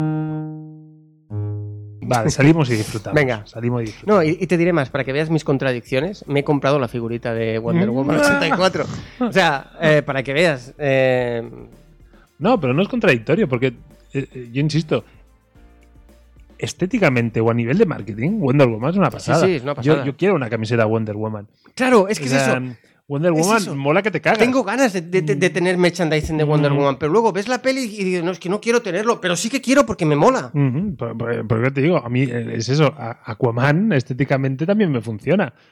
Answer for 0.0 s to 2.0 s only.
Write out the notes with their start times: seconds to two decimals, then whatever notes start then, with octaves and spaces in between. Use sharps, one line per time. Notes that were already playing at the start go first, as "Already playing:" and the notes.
Already playing: D#3
1.30 G#2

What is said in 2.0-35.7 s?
Vale, salimos y disfrutamos. Venga. Salimos y disfrutamos. No, y, y te diré más, para que veas mis contradicciones, me he comprado la figurita de Wonder. Woman 84. O sea, eh, para que veas. eh, No, pero no es contradictorio, porque eh, yo insisto, estéticamente o a nivel de marketing, Wonder Woman es una pasada. sí, es una pasada. Yo, yo quiero una camiseta Wonder Woman. claro, es que O sea, es eso. Wonder Woman mola que te cagas. Tengo ganas de, de- de tener merchandising de Wonder Mm. Woman, pero luego ves la peli y digo, no, es que no quiero tenerlo, pero sí que quiero porque me mola. Por- por- Porque te digo, a mí eh, es eso, Aquaman estéticamente también me funciona.